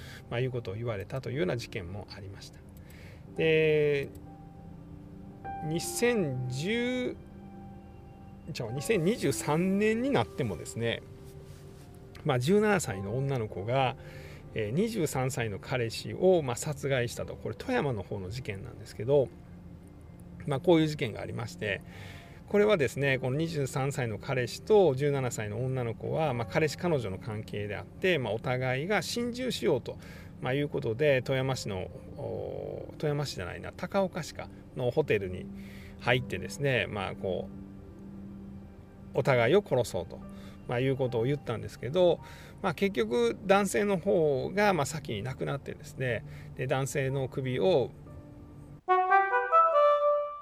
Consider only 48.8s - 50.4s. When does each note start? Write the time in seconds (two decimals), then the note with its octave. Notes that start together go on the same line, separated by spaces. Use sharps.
48.89 F#4
49.11 G4
49.32 B4
49.53 E5
49.74 D5